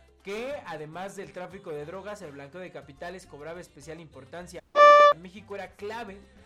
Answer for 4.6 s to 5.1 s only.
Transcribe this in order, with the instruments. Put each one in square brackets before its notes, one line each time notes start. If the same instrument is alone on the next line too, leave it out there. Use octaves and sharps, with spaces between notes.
[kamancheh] D5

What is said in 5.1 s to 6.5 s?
México era clave